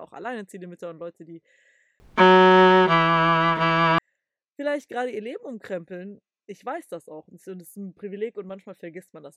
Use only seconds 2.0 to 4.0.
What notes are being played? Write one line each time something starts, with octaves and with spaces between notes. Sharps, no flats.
F#3
E3
E3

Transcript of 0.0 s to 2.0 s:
auch alleinerziehende Mütter und Leute, die